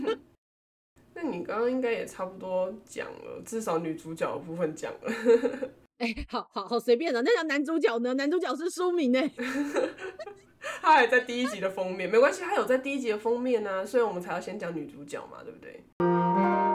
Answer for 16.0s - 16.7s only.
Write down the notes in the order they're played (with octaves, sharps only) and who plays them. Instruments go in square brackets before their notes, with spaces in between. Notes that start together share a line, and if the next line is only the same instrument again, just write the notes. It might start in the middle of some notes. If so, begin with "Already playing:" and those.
Already playing: [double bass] F3 [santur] F4 G4 A#4
[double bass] G3 [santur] G4
[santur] F4
D#4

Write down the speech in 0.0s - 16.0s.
那你刚刚应该也差不多讲了，至少女主角的部分讲了。哎、欸，好好好，随便了。那讲男主角呢？男主角是书名呢？他还在第一集的封面，没关系，他有在第一集的封面呢、啊，所以我们才要先讲女主角嘛，对不对？